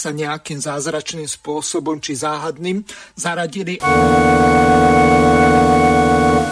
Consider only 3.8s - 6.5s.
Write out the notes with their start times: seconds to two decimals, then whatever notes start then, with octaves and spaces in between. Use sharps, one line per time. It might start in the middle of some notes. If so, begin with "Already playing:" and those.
3.83 E2 D3 A#3 F#5 C#6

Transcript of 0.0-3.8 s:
sa nejakým zázračným spôsobom či záhadným zaradili